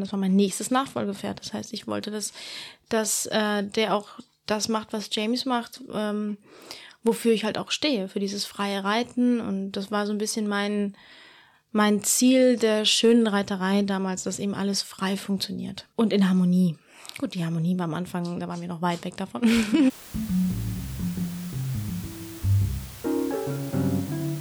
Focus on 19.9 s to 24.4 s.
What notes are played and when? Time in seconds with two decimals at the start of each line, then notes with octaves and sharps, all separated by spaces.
20.14 A3
20.29 F#3
20.50 A1
20.76 C2
20.99 F3
21.17 F3
21.53 C3
21.74 G#2
21.88 F3
22.03 E4
22.43 G2
22.61 C2
23.04 C#4 D#4 F4 A#4
23.31 G4 A4 C#5 G#5
23.46 C#3 C#4
23.72 G2 C#3 F#3 G3 C4 D4
24.08 D3 E4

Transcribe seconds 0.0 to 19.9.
Das war mein nächstes Nachfolgepferd. Das heißt, ich wollte, dass, dass äh, der auch das macht, was James macht, ähm, wofür ich halt auch stehe, für dieses freie Reiten. Und das war so ein bisschen mein, mein Ziel der schönen Reiterei damals, dass eben alles frei funktioniert und in Harmonie. Gut, die Harmonie war am Anfang, da waren wir noch weit weg davon.